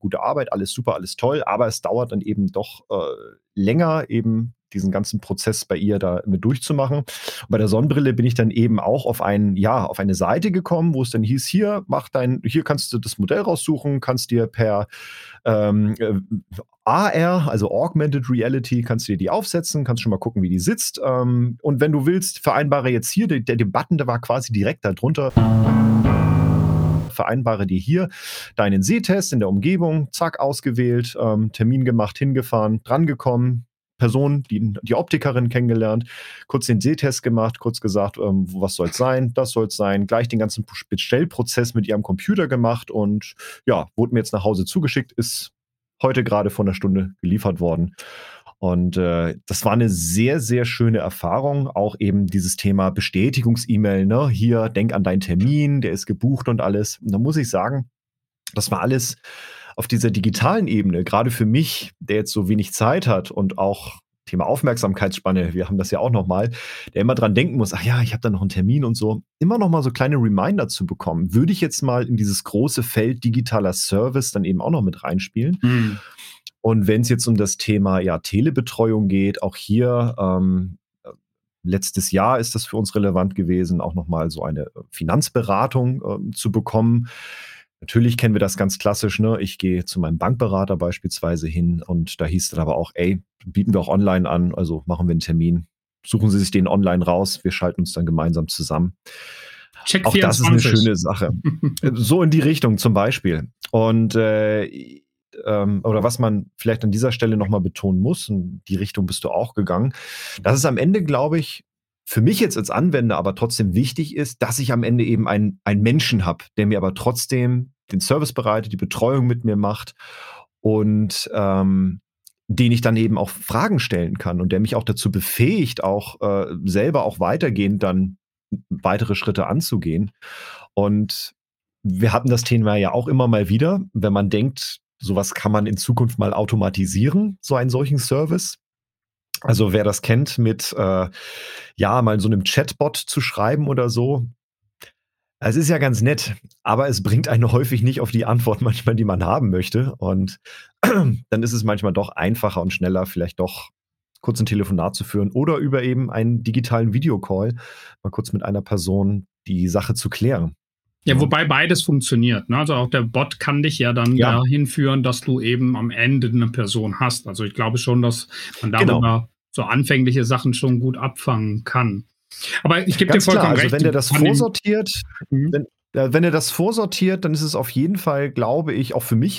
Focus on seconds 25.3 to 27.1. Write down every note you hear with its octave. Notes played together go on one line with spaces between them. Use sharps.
A2
A2 C#3 A3
G#1 F2 G#2 B2